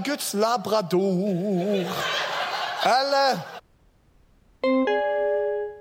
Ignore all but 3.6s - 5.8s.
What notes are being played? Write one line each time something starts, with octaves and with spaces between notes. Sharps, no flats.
C4 C5
G#4 D5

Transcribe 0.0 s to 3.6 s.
Guds labrador'. Eller